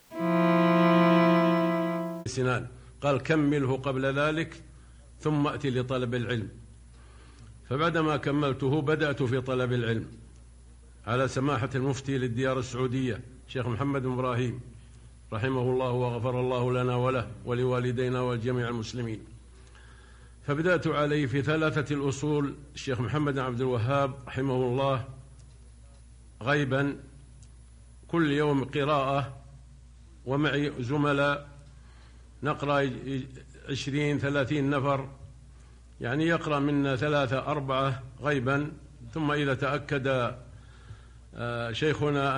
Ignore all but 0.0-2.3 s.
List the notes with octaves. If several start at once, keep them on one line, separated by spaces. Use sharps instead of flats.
F3 E4